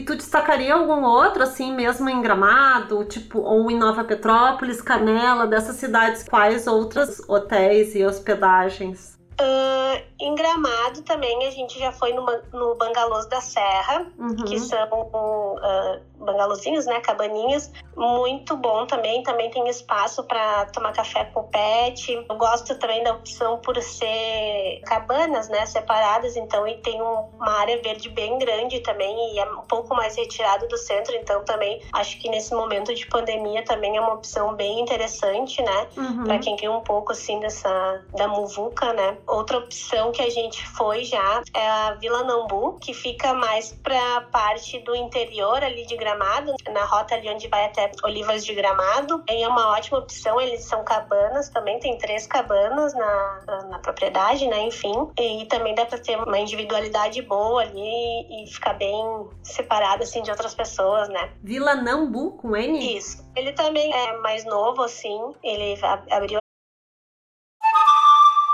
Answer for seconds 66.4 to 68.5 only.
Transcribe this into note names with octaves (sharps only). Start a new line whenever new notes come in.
A5
D#6
D6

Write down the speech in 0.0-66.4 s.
tu destacaria algum outro assim mesmo em Gramado, tipo ou em Nova Petrópolis, Canela, dessas cidades, quais outros hotéis e hospedagens? Uh, em Gramado também a gente já foi no, no Bangalôs da Serra, uhum. que são uh, bangalôzinhos, né, cabaninhas, muito bom também. Também tem espaço para tomar café com o pet. Eu gosto também da opção por ser cabanas, né, separadas, então e tem uma área verde bem grande também e é um pouco mais retirado do centro, então também acho que nesse momento de pandemia também é uma opção bem interessante, né, uhum. para quem quer um pouco assim dessa da muvuca, né. Outra opção que a gente foi já é a Vila Nambu, que fica mais para parte do interior ali de Gramado, na rota ali onde vai até Olivas de Gramado. E é uma ótima opção, eles são cabanas também, tem três cabanas na, na, na propriedade, né? Enfim. E também dá para ter uma individualidade boa ali e ficar bem separado assim de outras pessoas, né? Vila Nambu com N? Isso. Ele também é mais novo, assim. Ele abriu